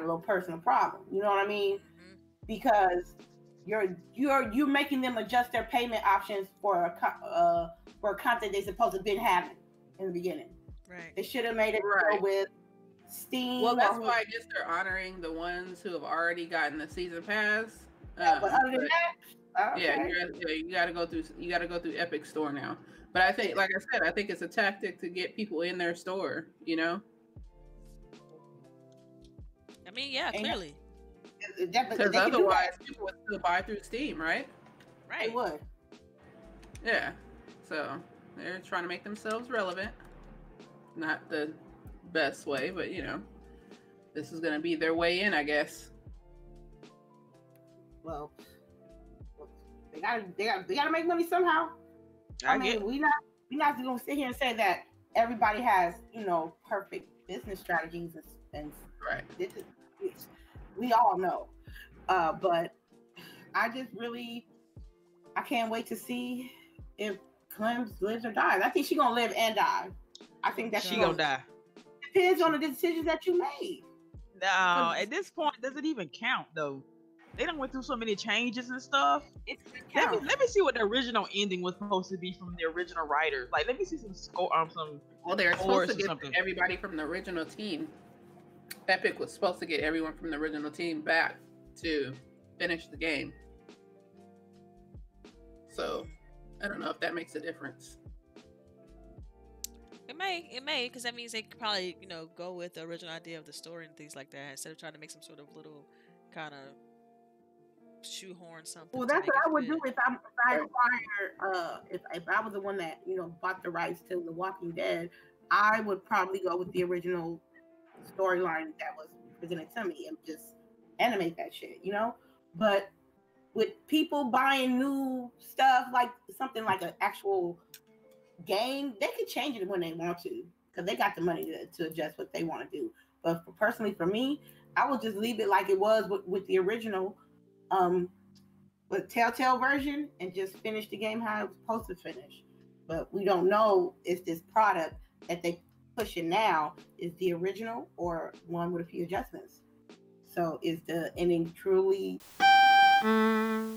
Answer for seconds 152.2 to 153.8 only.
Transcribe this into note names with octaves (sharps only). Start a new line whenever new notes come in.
G5
A3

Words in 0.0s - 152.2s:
a little personal problem. You know what I mean? Mhm. Because you're you're you're making them adjust their payment options for a co- uh, for content they supposed to been having in the beginning. Right. They should have made it Right. go with Steam. Well, that's or- why I guess they're honoring the ones who have already gotten the season pass. Yeah, Um, but other than but- that, yeah, okay. you gotta, you got to go through. You got to go through Epic Store now. But I think, like I said, I think it's a tactic to get people in their store. You know, I mean, yeah, And- clearly. It- that- but because they can do otherwise people would still buy through Steam, right? Right. They would. Yeah. So they're trying to make themselves relevant. Not the best way, but you know, this is going to be their way in, I guess. Well, they got they got they got to make money somehow. I, I mean, get we not we not gonna sit here and say that everybody has you know perfect business strategies and, and Right. this is, we all know. Uh, but I just really I can't wait to see if Clem lives or dies. I think she's gonna live and die. I think that she gonna die. depends on the decisions that you made. No, at this point, does it even count though? They don't went through so many changes and stuff. It's Let me let me see what the original ending was supposed to be from the original writers. Like, let me see some score, um, some. Well, they're supposed to get something. everybody from the original team. Epic was supposed to get everyone from the original team back to finish the game. So, I don't know if that makes a difference. It may, it may, because that means they could probably, you know, go with the original idea of the story and things like that instead of trying to make some sort of little kind of shoehorn something. Well, that's what I would fit. do if I'm if I acquired uh if, if I was the one that you know bought the rights to The Walking Dead, I would probably go with the original storyline that was presented to me and just animate that shit, you know. But with people buying new stuff like something like an actual game, they could change it when they want to because they got the money to, to adjust what they want to do. But for, personally, for me, I would just leave it like it was with, with the original um with Telltale version and just finish the game how it was supposed to finish. But we don't know if this product that they pushing now is the original or one with a few adjustments. So is the ending truly